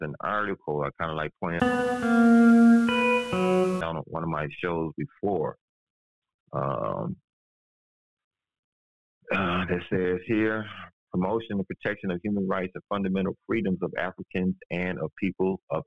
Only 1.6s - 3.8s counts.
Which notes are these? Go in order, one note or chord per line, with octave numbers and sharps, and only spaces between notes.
B3
A#3
B4
F#3